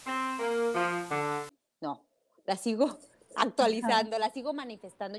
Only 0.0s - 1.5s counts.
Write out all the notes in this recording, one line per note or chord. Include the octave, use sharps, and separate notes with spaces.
C4
A#3
F3
D3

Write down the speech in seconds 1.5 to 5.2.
No, la sigo actualizando, la sigo manifestando.